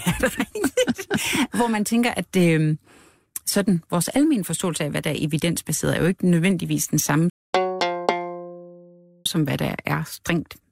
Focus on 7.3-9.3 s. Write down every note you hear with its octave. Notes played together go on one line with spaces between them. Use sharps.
F#3
F3
F3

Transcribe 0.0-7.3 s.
er det rigtigt? Hvor man tænker, at øh, sådan, vores almindelige forståelse af, hvad der er evidensbaseret, er jo ikke nødvendigvis den samme,